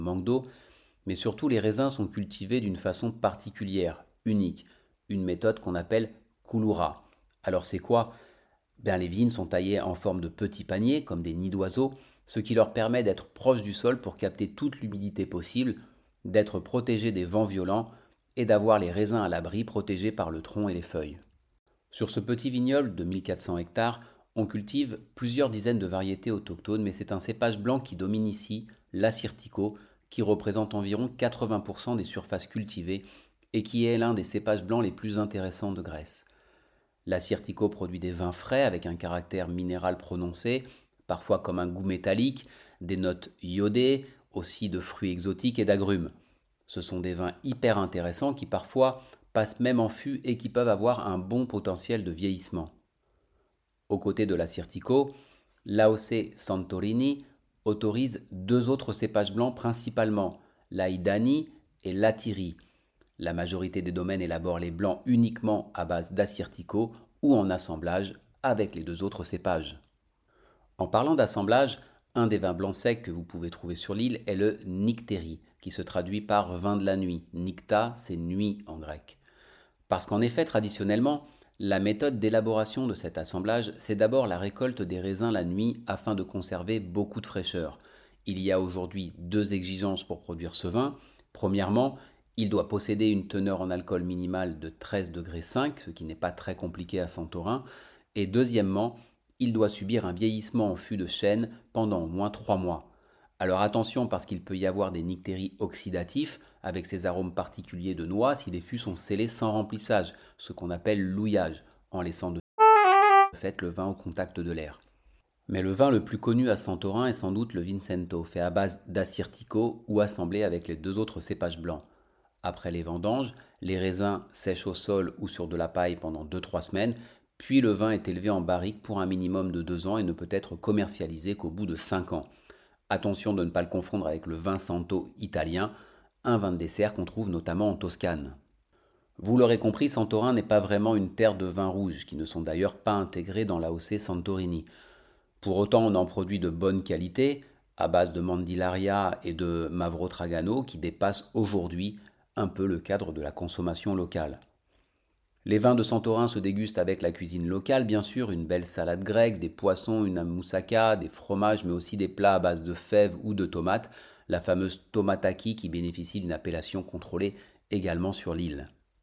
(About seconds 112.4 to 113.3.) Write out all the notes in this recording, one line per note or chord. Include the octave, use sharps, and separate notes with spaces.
A4
G#4
F#4
G4
G#4
G4